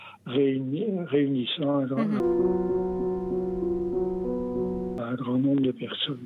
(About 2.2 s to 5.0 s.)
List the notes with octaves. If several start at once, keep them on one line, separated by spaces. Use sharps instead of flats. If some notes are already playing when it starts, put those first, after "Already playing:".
Already playing: F#3 B3 F4
F#3
F#3
F#3
F#3
F4
F#3
B3
F#3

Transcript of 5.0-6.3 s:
un grand, nombre de personnes.